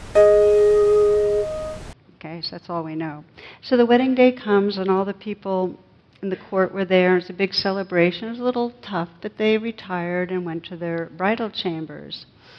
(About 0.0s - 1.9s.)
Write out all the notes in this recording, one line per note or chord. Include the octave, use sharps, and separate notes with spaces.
G#4 D#5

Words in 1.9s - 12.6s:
Okay, so that's all we know. So the wedding day comes, and all the people in the court were there. It was a big celebration. It was a little tough, but they retired and went to their bridal chambers.